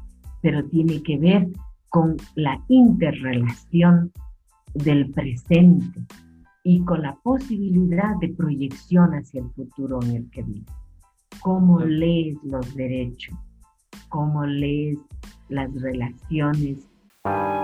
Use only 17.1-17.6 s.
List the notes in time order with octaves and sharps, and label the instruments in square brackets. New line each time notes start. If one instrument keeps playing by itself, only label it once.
[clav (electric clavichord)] G2 D#3 G3 [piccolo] G#5